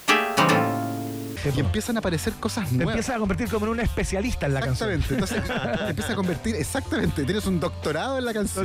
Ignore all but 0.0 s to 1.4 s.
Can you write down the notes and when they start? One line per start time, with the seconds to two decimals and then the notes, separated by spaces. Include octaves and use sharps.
0.08 A3 A#3 G4 G#4 D5 E5
0.37 C#3 E3 G3 C4 D#4
0.49 A2 C#3 A#3 F4 A4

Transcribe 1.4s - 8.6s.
Y empiezan a aparecer cosas Te nuevas. empiezas a convertir como en un especialista en la canción. Exactamente. Entonces, te empieza a convertir, exactamente. Tienes un doctorado en la canción.